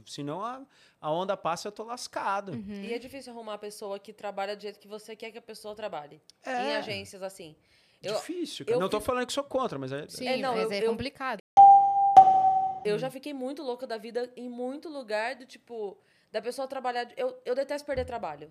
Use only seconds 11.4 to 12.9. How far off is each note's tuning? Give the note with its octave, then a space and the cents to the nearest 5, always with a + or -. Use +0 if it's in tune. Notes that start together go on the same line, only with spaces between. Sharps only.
G5 +25
G5 -45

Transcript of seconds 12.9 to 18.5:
eu né? já fiquei muito louca da vida em muito lugar do tipo. Da pessoa trabalhar. de- Eu, eu detesto perder trabalho.